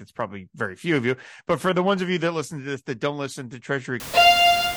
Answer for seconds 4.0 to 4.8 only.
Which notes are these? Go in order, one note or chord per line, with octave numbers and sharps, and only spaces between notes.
F5